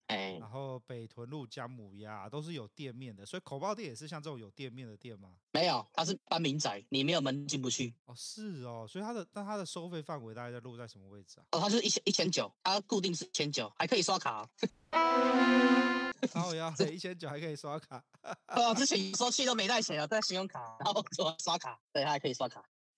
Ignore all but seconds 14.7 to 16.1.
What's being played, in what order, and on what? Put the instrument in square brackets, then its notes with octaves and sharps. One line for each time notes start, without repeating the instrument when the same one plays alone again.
[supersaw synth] B3 C4 [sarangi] E4
[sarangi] F4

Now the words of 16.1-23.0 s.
好 呀，对， 一千九还可以刷卡。哦，之前说去都没带钱啊，带信用卡，然后说刷卡，对，它还可以刷卡。